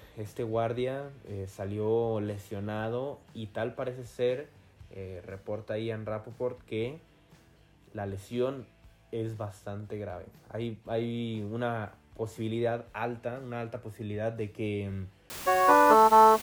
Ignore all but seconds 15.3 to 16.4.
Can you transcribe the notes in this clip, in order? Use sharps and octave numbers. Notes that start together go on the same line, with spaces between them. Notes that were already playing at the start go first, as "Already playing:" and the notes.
F#4 C#5
D4 B4
A3 A4
A3 A4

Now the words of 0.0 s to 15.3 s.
este guardia, eh, salió lesionado y tal parece ser, eh, reporta Ian Rapoport, que la lesión es bastante grave. Hay, hay una posibilidad alta, una alta posibilidad de que